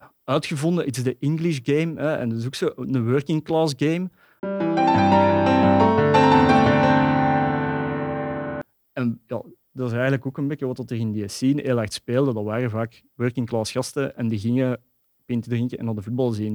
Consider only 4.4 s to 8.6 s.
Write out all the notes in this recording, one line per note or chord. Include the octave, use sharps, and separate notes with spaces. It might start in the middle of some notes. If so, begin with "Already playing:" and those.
G3
E3
C4 G5
A5
G2 G5
G3 A#5
E3
C4
G2
A3 A#5
D3
C4 A5
A#5
E2 A5
A3 G5
D3
C4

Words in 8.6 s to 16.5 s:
En ja, dat is eigenlijk ook een beetje wat er in die scene heel hard speelde. Dat waren vaak working class gasten en die gingen pint drinken en naar de voetbal zien.